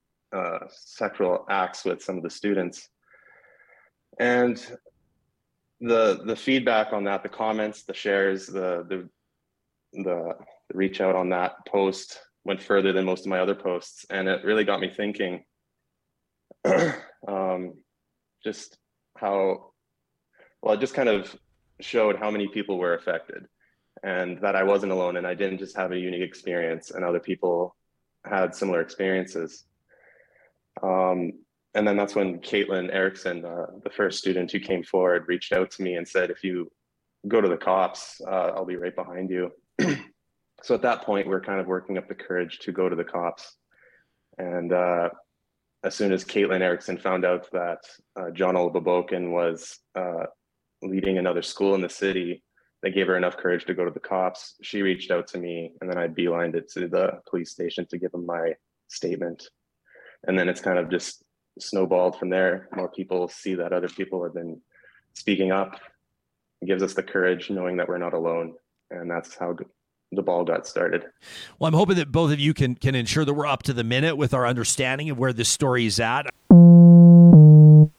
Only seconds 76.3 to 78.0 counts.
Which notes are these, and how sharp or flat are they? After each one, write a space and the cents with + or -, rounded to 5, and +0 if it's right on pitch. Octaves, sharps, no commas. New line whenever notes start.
F3 -30
D#3 -35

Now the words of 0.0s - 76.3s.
uh, sexual acts with some of the students, and the the feedback on that, the comments, the shares, the the the, the reach out on that post went further than most of my other posts, and it really got me thinking. um, just how well, it just kind of showed how many people were affected and that I wasn't alone and I didn't just have a unique experience and other people had similar experiences. Um, and then that's when Caitlin Erickson, uh, the first student who came forward, reached out to me and said, if you go to the cops, uh, I'll be right behind you. so at that point, we are kind of working up the courage to go to the cops. And uh, as soon as Caitlin Erickson found out that uh, John Olababokin was uh, leading another school in the city that gave her enough courage to go to the cops. She reached out to me, and then I beelined it to the police station to give them my statement. And then it's kind of just snowballed from there. More people see that other people have been speaking up. It gives us the courage knowing that we're not alone. And that's how the ball got started. Well, I'm hoping that both of you can can ensure that we're up to the minute with our understanding of where this story is at.